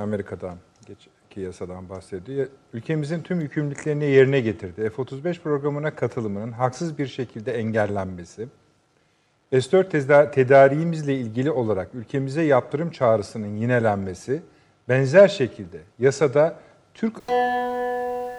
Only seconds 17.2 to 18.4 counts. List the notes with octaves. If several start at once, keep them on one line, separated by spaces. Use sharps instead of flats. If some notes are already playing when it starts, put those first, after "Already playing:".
B3